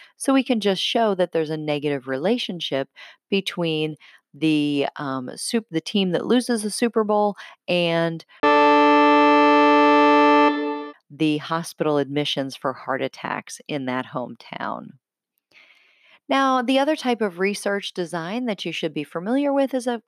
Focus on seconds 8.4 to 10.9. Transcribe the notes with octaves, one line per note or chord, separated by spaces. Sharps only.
D4 A4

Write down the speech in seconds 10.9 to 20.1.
the hospital admissions for heart attacks in that hometown. Now, the other type of research design that you should be familiar with is, of